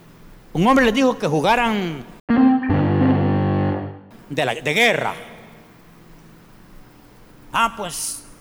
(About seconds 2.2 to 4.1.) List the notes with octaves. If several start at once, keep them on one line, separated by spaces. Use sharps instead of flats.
A#3
C4
G2 D3 D4
C4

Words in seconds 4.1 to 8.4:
de, de guerra. Ah, pues